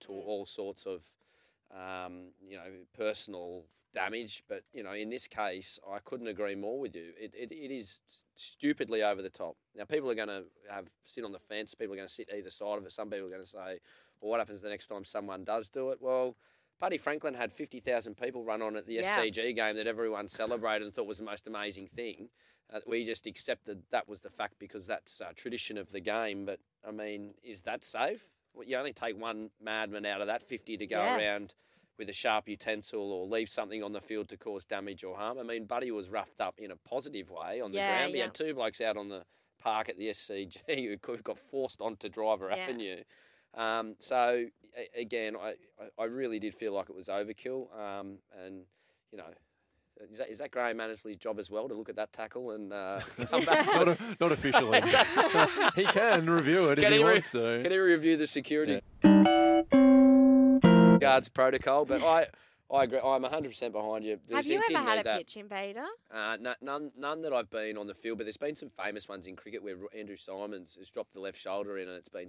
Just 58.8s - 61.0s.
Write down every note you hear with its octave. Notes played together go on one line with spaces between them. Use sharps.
G3 D4 D#4
E4 D5 F#5
C4 C#5
F3 A3 E4 A#4 C5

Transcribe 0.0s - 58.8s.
to mm. all sorts of, um, you know, personal damage. But you know, in this case, I couldn't agree more with you. It, it, it is stupidly over the top. Now, people are going to have sit on the fence. People are going to sit either side of it. Some people are going to say, "Well, what happens the next time someone does do it?" Well. Buddy Franklin had 50,000 people run on at the Yeah. SCG game that everyone celebrated and thought was the most amazing thing. Uh, we just accepted that was the fact because that's uh, tradition of the game. But, I mean, is that safe? Well, you only take one madman out of that 50 to go Yes. around with a sharp utensil or leave something on the field to cause damage or harm. I mean, Buddy was roughed up in a positive way on the Yeah, ground. We yeah. had two blokes out on the park at the SCG who got forced onto Driver Yeah. Avenue. Um, so again, I, I- I really did feel like it was overkill. Um, and you know, is that, is that Graham Annesley's job as well to look at that tackle and uh, come back to Not, a- not officially. he can review it Can if he he re- wants to. Can he review the security Yeah.